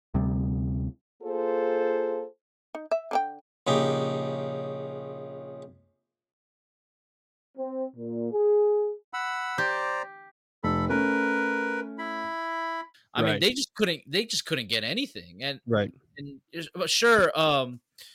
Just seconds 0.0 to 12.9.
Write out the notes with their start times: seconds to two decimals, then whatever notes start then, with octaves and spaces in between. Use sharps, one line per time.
0.14 D2 C3 G3
1.21 A#3 F4 G#4 A4 C5
2.75 D#4
2.91 E5
3.11 D3 D4 G5
3.67 A#1 C#3 D#4 G4
7.57 C4
7.95 A#2
8.31 G#4
9.13 F#5 B5 E6
9.58 G4 C5 D5 A#5
10.64 F1 A4 B5
10.89 A3 C#4 A#4 B4
11.98 E4 B5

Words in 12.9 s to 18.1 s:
I mean, they just couldn't. They just couldn't get anything. And Right. and but sure, um,